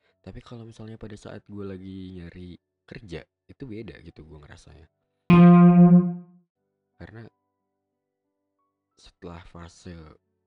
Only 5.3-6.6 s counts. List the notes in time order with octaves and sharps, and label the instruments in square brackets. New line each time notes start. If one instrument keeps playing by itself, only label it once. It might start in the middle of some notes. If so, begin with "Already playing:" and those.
Already playing: [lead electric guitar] F3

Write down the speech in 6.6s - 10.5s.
Karena setelah fase